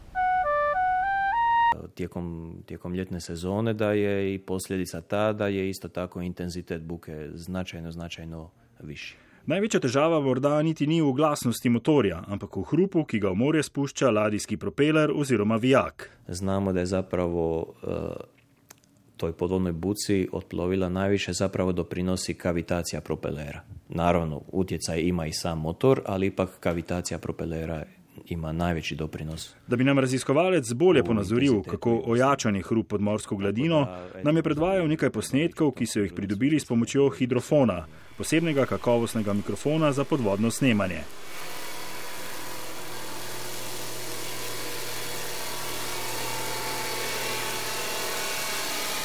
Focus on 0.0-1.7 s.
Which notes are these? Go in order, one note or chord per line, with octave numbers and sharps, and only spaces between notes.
F#5
D5
F#5
G5
A#5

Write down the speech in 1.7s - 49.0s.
tijekom, tijekom ljetne sezone da je i posljedica ta da je isto tako intenzitet buke značajno, značajno viši. Največja težava morda niti ni v glasnosti motorja, ampak v hrupu, ki ga v morje spušča ladijski propeler oziroma vijak. Znamo, da je zapravo uh, toj podvodnoj buci od plovila najviše zapravo doprinosi kavitacija propelera. Naravno, utjecaj ima i sam motor, ali ipak kavitacija propelera ima najveći doprinos. Da bi nam raziskovalec bolje ponazoril, kako ojačanje hrup pod morsko gladino, nam je predvajal nekaj posnetkov, ki so jih pridobili s pomočjo hidrofona, posebnega kakovostnega mikrofona za podvodno snemanje.